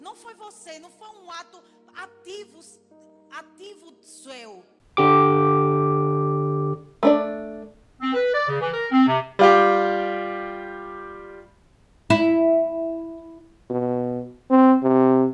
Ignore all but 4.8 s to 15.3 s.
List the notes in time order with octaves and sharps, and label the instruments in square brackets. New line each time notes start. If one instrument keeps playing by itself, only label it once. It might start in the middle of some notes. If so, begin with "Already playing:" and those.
[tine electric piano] D3 G4 D6
[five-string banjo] A3 D4 D5
[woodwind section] C4
B4
D5
C#3
E3
A#4
C4
C3
[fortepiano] G3 F4 G4
[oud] E4
[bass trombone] B2
C4
C3